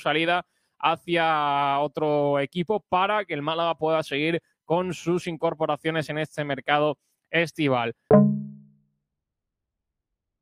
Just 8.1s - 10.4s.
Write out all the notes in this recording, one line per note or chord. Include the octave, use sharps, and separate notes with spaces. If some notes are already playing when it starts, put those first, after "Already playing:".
D3 G#3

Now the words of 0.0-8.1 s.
salida hacia otro equipo para que el Málaga pueda seguir con sus incorporaciones en este mercado estival.